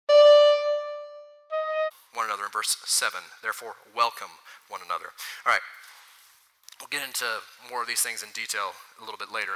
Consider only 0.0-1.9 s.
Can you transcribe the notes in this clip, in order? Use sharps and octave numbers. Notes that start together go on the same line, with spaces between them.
D5
D#5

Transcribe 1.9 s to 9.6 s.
one another in verse 7. Therefore, welcome one another. All right. We'll get into more of these things in detail a little bit later